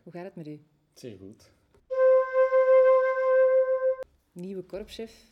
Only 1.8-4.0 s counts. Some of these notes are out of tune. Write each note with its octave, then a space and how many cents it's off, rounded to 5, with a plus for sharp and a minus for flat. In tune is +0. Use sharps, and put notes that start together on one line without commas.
C5 -10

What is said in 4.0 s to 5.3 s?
Nieuwe korpschef